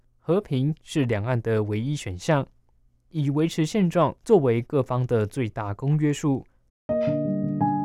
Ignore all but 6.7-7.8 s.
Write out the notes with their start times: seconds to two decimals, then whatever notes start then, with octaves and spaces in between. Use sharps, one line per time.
6.89 A#3 D#5
7.07 D3
7.25 G3
7.43 D3
7.60 D3 G#5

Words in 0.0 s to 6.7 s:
和平是两岸的唯一选项，以维持现状作为各方的最大公约数，